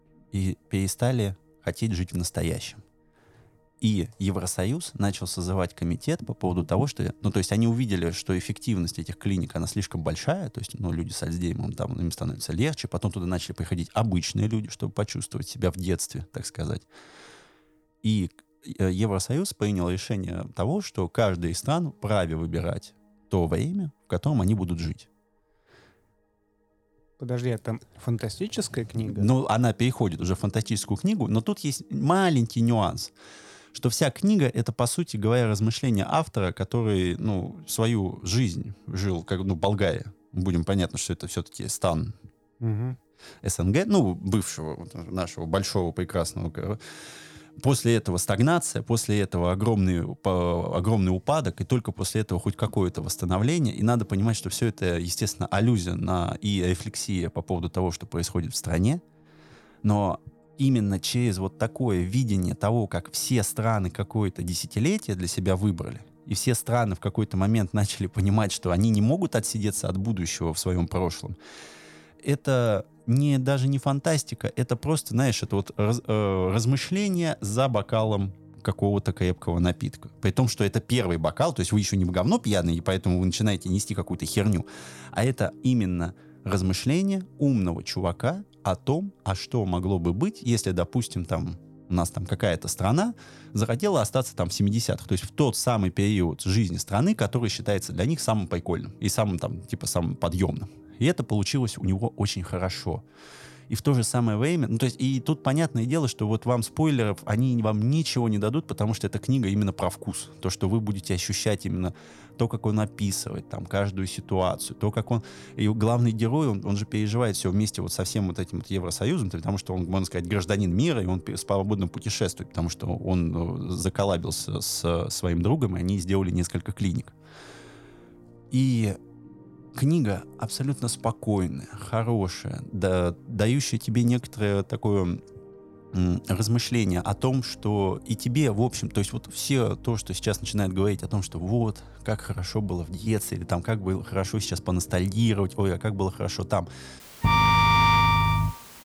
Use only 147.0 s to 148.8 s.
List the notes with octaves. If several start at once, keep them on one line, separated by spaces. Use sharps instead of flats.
G#1 E2 C3 A#5 D6